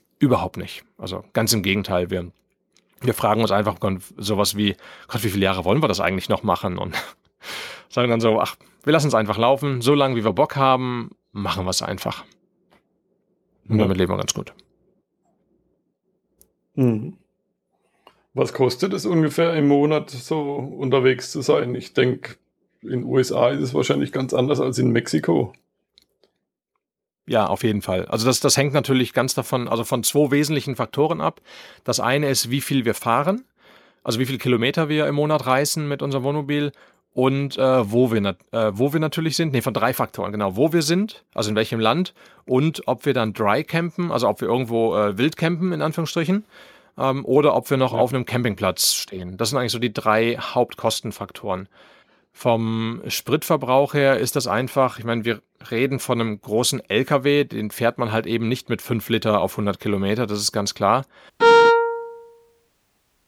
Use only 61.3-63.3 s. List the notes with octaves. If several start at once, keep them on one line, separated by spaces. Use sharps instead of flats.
A#4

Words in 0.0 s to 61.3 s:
überhaupt nicht. Also ganz im Gegenteil, wir wir fragen uns einfach sowas wie, Gott, wie viele Jahre wollen wir das eigentlich noch machen? Und sagen dann so, ach, wir lassen es einfach laufen, so lange wie wir Bock haben, machen wir es einfach. Und damit leben wir ganz gut. Mhm. Was kostet es ungefähr im Monat so unterwegs zu sein? Ich denke, in den USA ist es wahrscheinlich ganz anders als in Mexiko. Ja, auf jeden Fall. Also das, das hängt natürlich ganz davon, also von zwei wesentlichen Faktoren ab. Das eine ist, wie viel wir fahren, also wie viele Kilometer wir im Monat reisen mit unserem Wohnmobil und äh, wo, wir äh, wo wir natürlich sind. Nee, von drei Faktoren, genau. Wo wir sind, also in welchem Land und ob wir dann dry campen, also ob wir irgendwo äh, wild campen, in Anführungsstrichen, ähm, oder ob wir noch ja. auf einem Campingplatz stehen. Das sind eigentlich so die drei Hauptkostenfaktoren. Vom Spritverbrauch her ist das einfach, ich meine, wir reden von einem großen LKW, den fährt man halt eben nicht mit 5 Liter auf 100 Kilometer, das ist ganz klar,